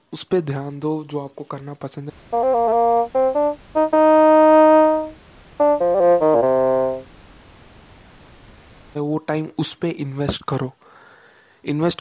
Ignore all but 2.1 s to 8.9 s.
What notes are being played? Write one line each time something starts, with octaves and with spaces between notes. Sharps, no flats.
A#3
C4
A#3
A3
A#3
C4
D4
D#4
D#4
D4
F3
G3
F3
D#3
A#2
C3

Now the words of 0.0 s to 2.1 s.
उस पर ध्यान दो जो आपको करना पसंद